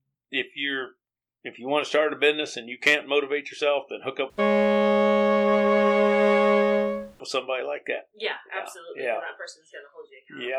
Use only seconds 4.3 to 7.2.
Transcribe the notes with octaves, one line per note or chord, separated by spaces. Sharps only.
G#3 C#5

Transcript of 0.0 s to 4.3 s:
if you're, if you want to start a business and you can't motivate yourself, then hook up